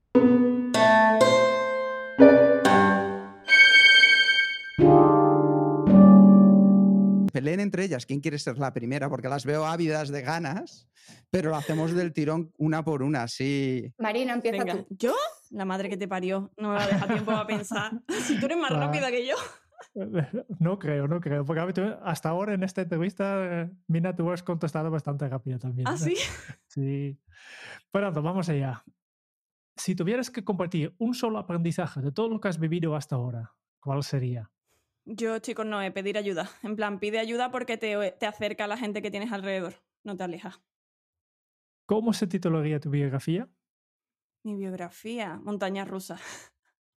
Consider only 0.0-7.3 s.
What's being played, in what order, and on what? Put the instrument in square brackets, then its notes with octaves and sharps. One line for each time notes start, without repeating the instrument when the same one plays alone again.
[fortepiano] B3
[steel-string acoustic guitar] A3
C5
[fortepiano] C#4 B4 D5
[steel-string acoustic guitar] G2
[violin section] G6 C#7
[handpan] D3 D4 D#4 F4 G4 G#4
G3 A#3 C#4 D5